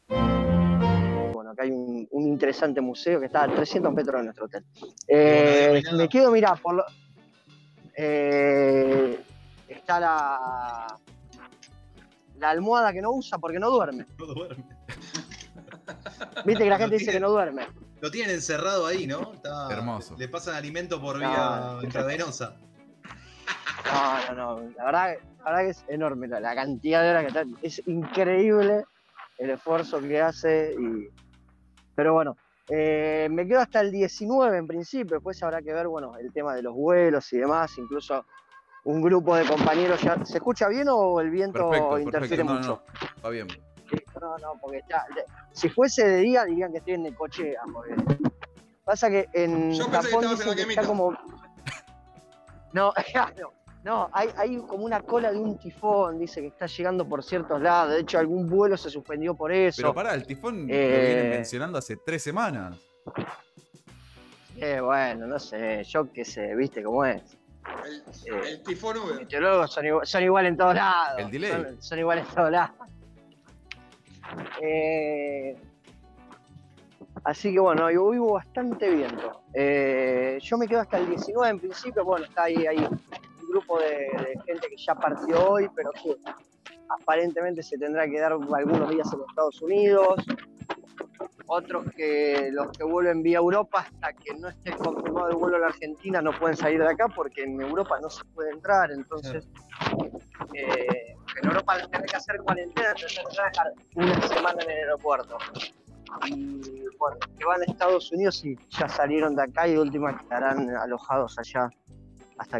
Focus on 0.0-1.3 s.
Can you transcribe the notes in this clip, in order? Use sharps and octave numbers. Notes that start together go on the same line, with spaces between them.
C2 A#2 F3 C4 C5
F2 F3 C4
G2 F3 A#3 A#4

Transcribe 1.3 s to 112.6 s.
bueno, acá hay un, un interesante museo que está a 300 metros de nuestro hotel. Eh, me quedo, mirá, por lo, eh, está la, la almohada que no usa porque no duerme. No duerme. Viste que la gente dice que no duerme. Lo tienen encerrado ahí, ¿no? Está- Hermoso. Le pasan alimento por vía no. intravenosa. No, no, no, la verdad, la verdad que es enorme la, la cantidad de horas que está, es increíble el esfuerzo que hace y pero bueno, eh, me quedo hasta el 19 en principio, después habrá que ver, bueno, el tema de los vuelos y demás, incluso un grupo de compañeros ya, ¿se escucha bien o el viento Perfecto, interfiere perfecto. No, mucho? no, va bien. No, no, porque ya, de- si fuese de día dirían que estoy en Necochea, porque pasa que en Yo pensé que Japón estabas en la que está como... No, no, no, hay, hay como una cola de un tifón, dice que está llegando por ciertos lados, de hecho algún vuelo se suspendió por eso. Pero pará, el tifón lo Eh. vienen mencionando hace tres semanas. Eh, bueno, no sé, yo qué sé, viste cómo es. El, Eh, el tifón Los V. meteorólogos son, igual, son igual en todos lados. El delay. Son, son igual en todos lados. Eh, así que bueno, yo vivo bastante viento. Eh, yo me quedo hasta el 19 en principio. Bueno, está ahí, ahí grupo de, de gente que ya partió hoy, pero que aparentemente se tendrá que dar algunos días en Estados Unidos. Otros que los que vuelven vía Europa hasta que no esté confirmado el vuelo a la Argentina no pueden salir de acá porque en Europa no se puede entrar. Entonces Eh, en Europa tener que hacer cuarentena, tendrán que dejar una semana en el aeropuerto. Y bueno, que van a Estados Unidos y ya salieron de acá y de última quedarán alojados allá hasta